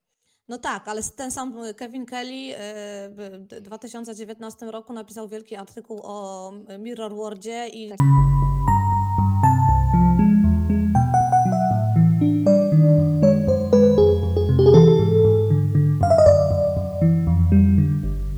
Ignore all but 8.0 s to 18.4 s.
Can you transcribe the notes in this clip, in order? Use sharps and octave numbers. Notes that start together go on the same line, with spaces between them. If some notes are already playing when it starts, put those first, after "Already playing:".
Already playing: C#3 B5
G1
G1
G2 A#5
G2
G2
C3 A5
C2
F3
G#3
E2
G#3
B2 G5
F#5
B2
F#5
F#3
E5
A2
E3
D4
G3 D5
D#3
F#2
G#3 C#5
F#2 C5
G#3 B4
F2 G#4
F2
G#4
C3
G4
G#4
E3 A4
G#2
G#2
D3
D3
F#2 F5
E5
D#5
F#2 D5
F#2
F#2
E3
F2
G3
D3
G1